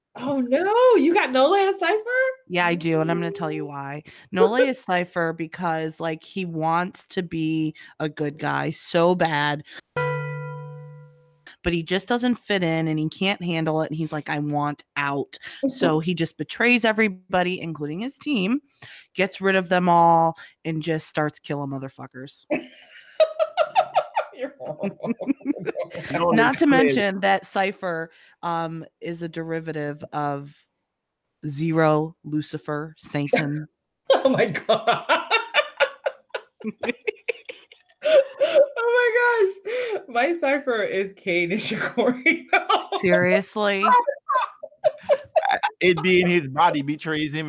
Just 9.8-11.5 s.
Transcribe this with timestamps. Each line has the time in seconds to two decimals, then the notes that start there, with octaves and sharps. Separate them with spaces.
9.96 D3 B4 B5 F6 B6